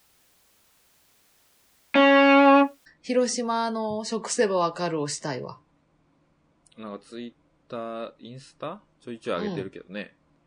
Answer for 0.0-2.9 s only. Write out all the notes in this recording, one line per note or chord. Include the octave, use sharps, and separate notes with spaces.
C#4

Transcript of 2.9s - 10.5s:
広島の食せばわかるをしたいわ。なんかツイッター、インスタ？ちょいちょい上げてるけどね。